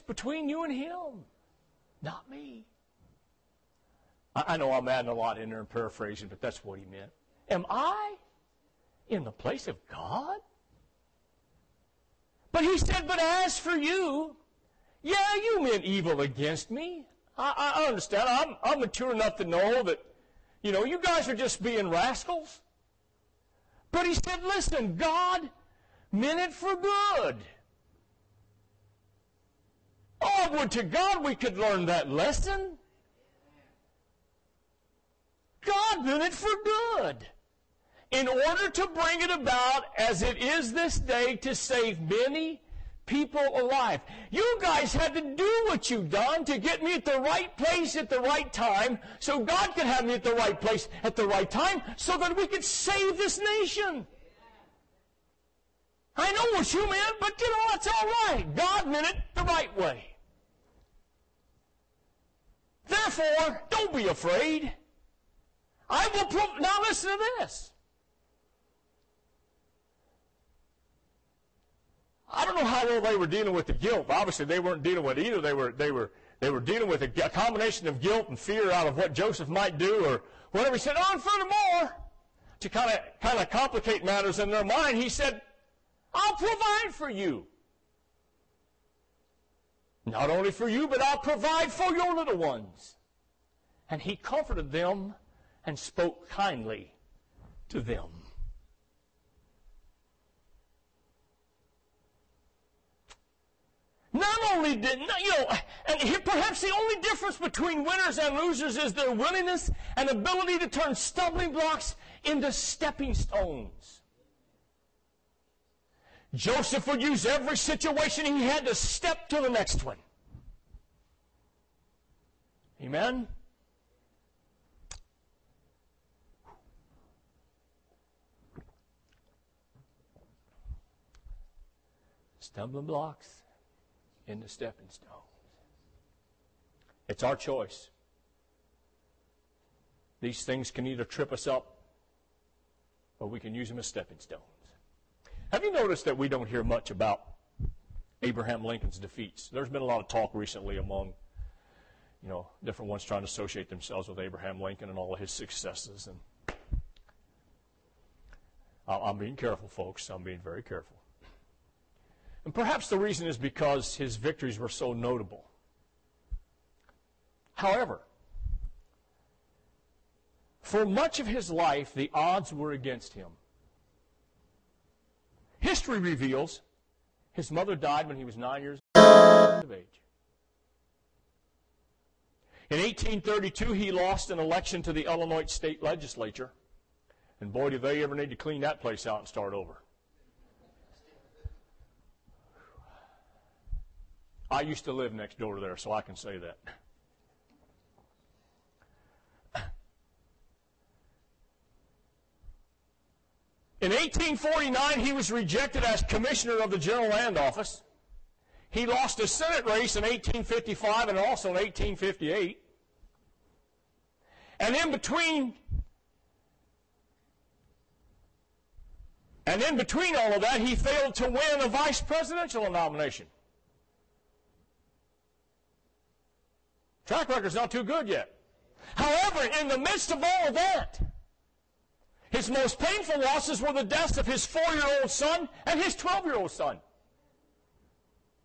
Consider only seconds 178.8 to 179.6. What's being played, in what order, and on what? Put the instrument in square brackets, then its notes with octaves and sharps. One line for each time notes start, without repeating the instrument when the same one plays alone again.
[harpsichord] F3 G#3 A3 C#4 D#4 E4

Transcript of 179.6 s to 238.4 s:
of age. In 1832, he lost an election to the Illinois state legislature. And boy, do they ever need to clean that place out and start over. I used to live next door to there, so I can say that. In 1849, he was rejected as commissioner of the General Land Office. He lost a Senate race in 1855 and also in 1858. And in between and in between all of that, he failed to win a vice presidential nomination. Track record's not too good yet. However, in the midst of all of that, his most painful losses were the deaths of his four-year-old son and his 12-year-old son.